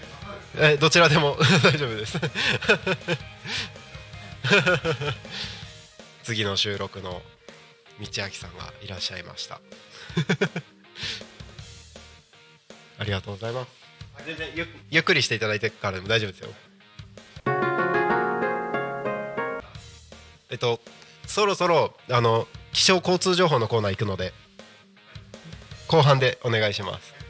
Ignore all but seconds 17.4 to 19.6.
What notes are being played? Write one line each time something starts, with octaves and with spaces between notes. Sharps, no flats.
C#3 F#4
F4
F3 F#4
F4 G#4
A#3 F#4 A#4
C#4 G#4 C5
C#3 C#5 F5
G#3 C5 D#5
C4 A#4 C#5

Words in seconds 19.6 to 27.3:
えっとそろそろあの気象交通情報のコーナー行くので後半でお願いします。